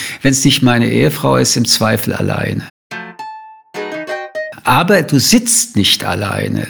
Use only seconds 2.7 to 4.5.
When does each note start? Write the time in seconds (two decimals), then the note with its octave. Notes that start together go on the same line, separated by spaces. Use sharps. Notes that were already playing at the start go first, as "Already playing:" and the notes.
2.91 F3 F#3 A3
3.19 A5
3.74 F#3 A3 D#4 G#4 B4
3.92 E3 D#4
4.07 F#4 C5 D#5 F5 G5
4.35 D#5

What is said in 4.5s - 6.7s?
Aber du sitzt nicht alleine.